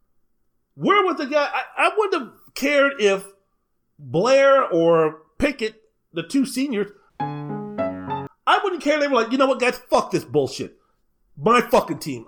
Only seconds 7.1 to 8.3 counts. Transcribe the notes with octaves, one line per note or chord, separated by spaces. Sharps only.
D3 G#5
G#3
F#2 E5
C#3 A5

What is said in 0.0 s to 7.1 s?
Where was the guy? I, I wouldn't have cared if Blair or Pickett, the two seniors,